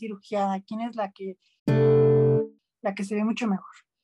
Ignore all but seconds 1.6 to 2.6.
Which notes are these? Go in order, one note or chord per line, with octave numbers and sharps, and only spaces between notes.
C3 A3 D4